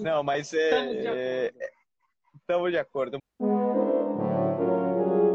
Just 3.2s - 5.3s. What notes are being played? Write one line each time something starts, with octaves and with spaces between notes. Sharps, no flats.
G#3 B3
C#4 D4 E4 A#4 C5
A2 D3 F#3
F#3 C#4 F4 A#4
F#3 G3 F4 G#4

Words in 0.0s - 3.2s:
não, mas é, estamos de acordo. É, estamos de acordo.